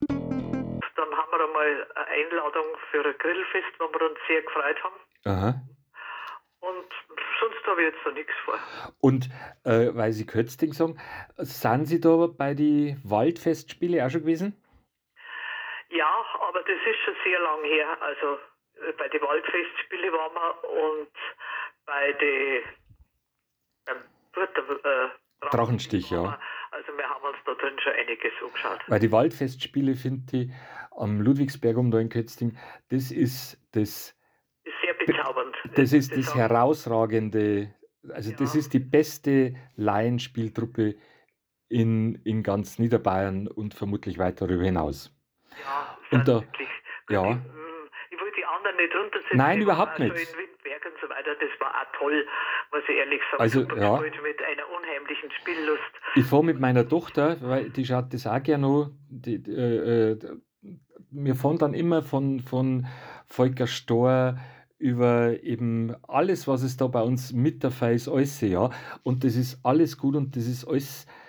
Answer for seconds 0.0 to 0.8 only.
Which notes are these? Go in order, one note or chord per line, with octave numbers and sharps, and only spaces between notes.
D4
E1 C#4
C4
E1
C4